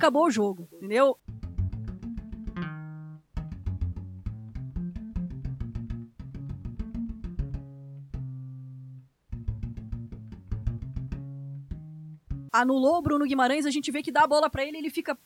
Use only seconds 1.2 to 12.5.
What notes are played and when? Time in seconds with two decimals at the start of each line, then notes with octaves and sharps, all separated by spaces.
1.28 A2
1.43 F2
1.58 F#2
1.73 A2
1.88 F#3
2.03 A#3
2.17 A3
2.32 A3
2.47 A3
2.56 F3
2.62 D#3
3.37 D#3
3.52 F#2
3.66 F#2
3.81 F2
3.96 F#2
4.26 A2
4.55 C3
4.76 F3
4.96 A3
5.16 F3
5.30 C3
5.45 C3
5.60 A#2
5.75 A#2
5.90 A#2
6.20 C3
6.35 C#3
6.49 F#2
6.65 A#2
6.79 A3
6.94 A#3
7.09 A3
7.24 F3
7.39 C#3
7.54 C#3
8.14 C3
9.32 A#2
9.48 A2
9.63 A#2
9.77 A2
9.92 A#2
10.12 A2
10.32 F#2
10.52 A2
10.67 A#2
10.82 C3
10.96 C3
11.12 C#3
11.71 D#3
12.31 C#3